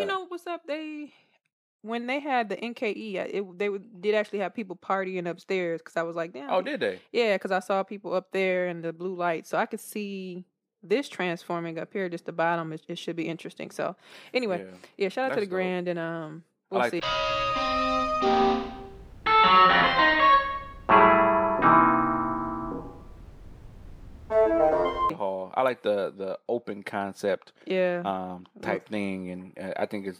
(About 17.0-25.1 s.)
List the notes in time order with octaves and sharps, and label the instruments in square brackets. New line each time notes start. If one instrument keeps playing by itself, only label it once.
[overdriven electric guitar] C#5 B5 [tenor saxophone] D#5
[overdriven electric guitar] C4
[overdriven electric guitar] A#3 C4 [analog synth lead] G4
[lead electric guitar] A4
F#3
F2
C5
D#4
C#5
[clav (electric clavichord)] A2 F#3 G3 A3 E4 G#4
C3 E3 A#3 D#4
[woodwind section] A3
E4
D#3
F2
C6